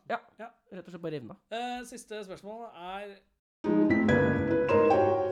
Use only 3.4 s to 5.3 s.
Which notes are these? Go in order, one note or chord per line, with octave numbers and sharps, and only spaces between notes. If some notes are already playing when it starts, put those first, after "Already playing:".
F3 G#3 D#4
A2 C4 B6
G1 C#2 A#3 B4 G#6
E4 B4
G#2 D#4 A#4 C5 C6 E7
F#4 G4 C#5 G5